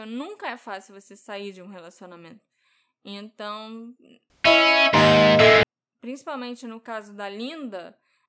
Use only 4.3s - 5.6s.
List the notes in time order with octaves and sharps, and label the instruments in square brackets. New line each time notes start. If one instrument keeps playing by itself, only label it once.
[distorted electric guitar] C#4 [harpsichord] E4 [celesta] D#5
[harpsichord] D#2 [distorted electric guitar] G#2 [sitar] D#4 [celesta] C6
[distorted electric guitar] A#2 G#3 [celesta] A4 [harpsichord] E5